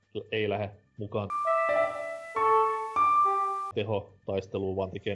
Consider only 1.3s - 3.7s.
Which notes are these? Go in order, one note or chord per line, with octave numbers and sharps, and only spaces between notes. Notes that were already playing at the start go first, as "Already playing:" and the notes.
Already playing: D6
E5
D5
E5
A4 C#6
D6
G4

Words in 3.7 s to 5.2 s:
tehotaisteluun, vaan tekee